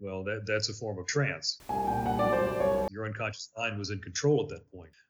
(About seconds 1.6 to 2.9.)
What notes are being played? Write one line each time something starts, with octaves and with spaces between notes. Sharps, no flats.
C2 G#5
A#2 G5
C2 F#5
D5
F#3
C5
C2 D5
C2 C#5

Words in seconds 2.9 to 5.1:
Your unconscious mind was in control at that point.